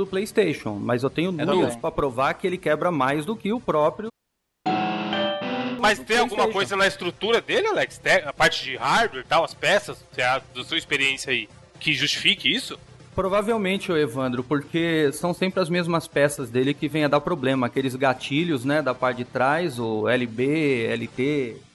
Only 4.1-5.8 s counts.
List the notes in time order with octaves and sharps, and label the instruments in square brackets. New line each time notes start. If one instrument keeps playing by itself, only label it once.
[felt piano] D#3 F3 [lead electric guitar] G#3 E4 [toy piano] F#5
[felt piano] D5 [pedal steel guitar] G5
[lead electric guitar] C3 B3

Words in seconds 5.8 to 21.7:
Mas do tem alguma coisa na estrutura dele, Alex? Tem a parte de hardware e tal, as peças, você acha, da sua experiência aí, que justifique isso? Provavelmente, ô Evandro, porque são sempre as mesmas peças dele que vêm a dar problema. Aqueles gatilhos, né, da parte de trás, o LB, LT,